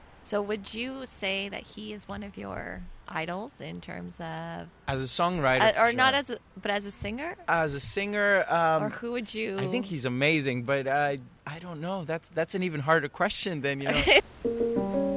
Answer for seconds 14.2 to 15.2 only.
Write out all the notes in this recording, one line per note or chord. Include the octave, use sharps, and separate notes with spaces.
A#3
A#3
G3
C#4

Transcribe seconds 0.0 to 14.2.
So would you say that he is one of your idols in terms of As a songwriter, Uh, or not sure. as a, but as a singer? as a singer, um, or who would you I think he's amazing, but I I don't know. That's that's an even harder question than you know.